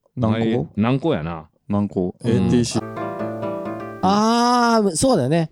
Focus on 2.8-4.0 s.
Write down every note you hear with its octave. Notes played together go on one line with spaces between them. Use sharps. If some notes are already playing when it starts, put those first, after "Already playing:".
Already playing: A2 G4 A4
E3 G3 F4
A2 D4
E3 G3
A2 F4
G4